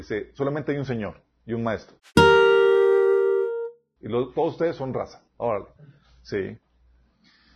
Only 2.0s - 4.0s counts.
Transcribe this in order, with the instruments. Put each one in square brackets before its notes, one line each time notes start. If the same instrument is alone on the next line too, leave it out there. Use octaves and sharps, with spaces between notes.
[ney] G4 [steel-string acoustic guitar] A#4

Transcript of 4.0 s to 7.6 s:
Y todos ustedes son raza. Órale. Sí.